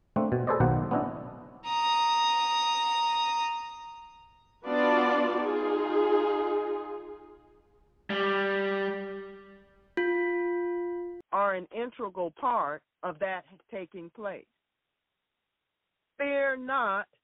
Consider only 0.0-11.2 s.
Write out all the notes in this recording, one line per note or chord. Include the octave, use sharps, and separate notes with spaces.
A3 A#3 C4 D4
B2
G#4 A4 B4 C5 D5 D#5
B1 B2 D#3 A#3 C5 F#5
B3 C#4 D4 E4 D#5
A#5 D#6
B3 D4 F4 F#4 D5 A5
D#4 F4 G#4
G3
F4